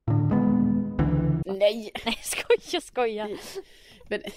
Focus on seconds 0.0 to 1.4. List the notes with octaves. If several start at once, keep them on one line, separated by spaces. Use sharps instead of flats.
A2 D3
D#1 G#3 B3
C#2 D3 E3